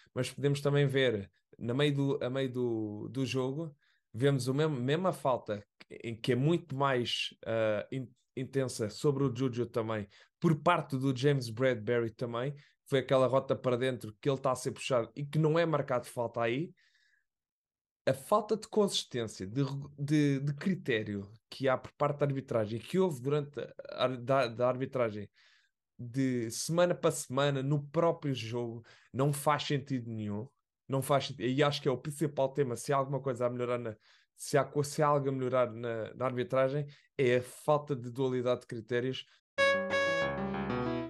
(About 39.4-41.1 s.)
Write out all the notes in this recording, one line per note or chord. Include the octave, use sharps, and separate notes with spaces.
G2 C#5
G3
G2 C#5
E3
C#2
G3
C#2
B2
E4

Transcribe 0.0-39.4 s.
mas podemos também ver na meio do, a meio do, do jogo, vemos a mesmo, mesma falta em que é muito mais uh, in, intensa sobre o Juju também, por parte do James Bradbury também, foi aquela rota para dentro que ele está a ser puxado e que não é marcado falta aí. A falta de consistência, de, de, de critério que há por parte da arbitragem, que houve durante a da, da arbitragem de semana para semana no próprio jogo, não faz sentido nenhum não faz. E acho que é o principal tema. Se há alguma coisa a melhorar na. Se há, se há algo a melhorar na, na arbitragem, é a falta de dualidade de critérios